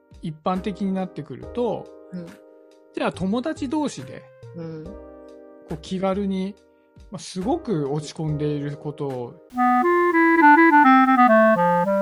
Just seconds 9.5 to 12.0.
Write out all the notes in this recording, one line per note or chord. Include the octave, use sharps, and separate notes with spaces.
B3
F4
E4
E4
D4
E4
D4
C4
C4
B3
A3
F3
G3